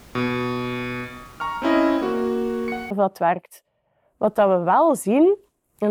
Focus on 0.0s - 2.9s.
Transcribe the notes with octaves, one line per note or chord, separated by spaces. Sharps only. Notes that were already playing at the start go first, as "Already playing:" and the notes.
B2
A#5 C#6 F6
C4 C#4 E4 D#5
A#3 F#4
F#5 C#7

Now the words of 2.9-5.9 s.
of dat werkt. Wat dat we wel zien, en